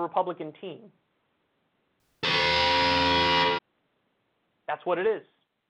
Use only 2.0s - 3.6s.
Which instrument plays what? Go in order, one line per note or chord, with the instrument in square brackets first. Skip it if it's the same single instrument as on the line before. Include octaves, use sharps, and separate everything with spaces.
[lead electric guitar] A4 C5